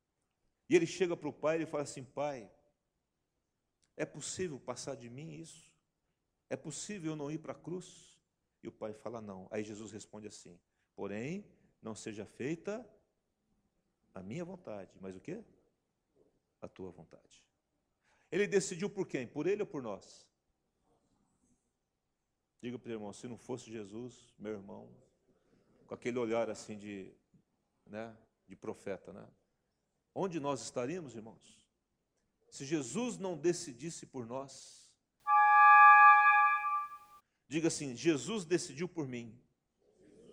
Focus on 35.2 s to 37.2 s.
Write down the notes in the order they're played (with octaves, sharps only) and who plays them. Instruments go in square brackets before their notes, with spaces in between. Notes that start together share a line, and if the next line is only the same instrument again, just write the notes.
[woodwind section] G#5 D6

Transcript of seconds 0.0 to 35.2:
E ele chega para o pai e fala assim: Pai, é possível passar de mim isso? É possível eu não ir para a cruz? E o pai fala: Não. Aí Jesus responde assim: Porém, não seja feita a minha vontade, mas o quê? A tua vontade. Ele decidiu por quem? Por ele ou por nós? Diga para o irmão, se não fosse Jesus, meu irmão, com aquele olhar assim de, né, de profeta, né? Onde nós estaríamos, irmãos? Se Jesus não decidisse por nós,